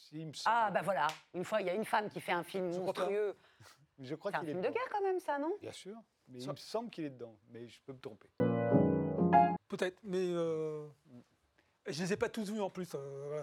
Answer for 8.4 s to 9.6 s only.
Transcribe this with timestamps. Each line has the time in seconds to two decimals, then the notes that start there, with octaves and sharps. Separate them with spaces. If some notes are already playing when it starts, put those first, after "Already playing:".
Already playing: A#2 F3 A#3 C#4 B4
8.71 F#2 D#3 G#3 C#4
9.18 F#2 F3 G#3
9.33 F5 G#5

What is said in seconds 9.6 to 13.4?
Peut-être, mais euh, je les ai pas tous vus en plus. euh, voilà.